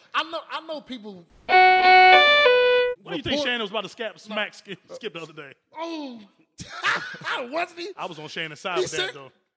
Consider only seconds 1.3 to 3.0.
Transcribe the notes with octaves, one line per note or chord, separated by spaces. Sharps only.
F#4
F#4
D5
B4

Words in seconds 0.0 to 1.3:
I know. I know people.